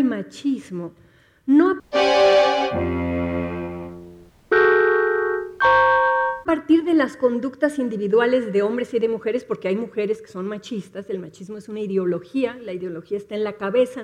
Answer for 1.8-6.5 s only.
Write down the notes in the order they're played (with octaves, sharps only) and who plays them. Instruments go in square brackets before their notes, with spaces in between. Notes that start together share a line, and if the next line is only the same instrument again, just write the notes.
[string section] C#4 G4 C5 D5 F#5 G#5
F2
[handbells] F#4 G#4 A4 F#6 G6 A#6
C5 A#5 C#6 G6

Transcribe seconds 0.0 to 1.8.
machismo no a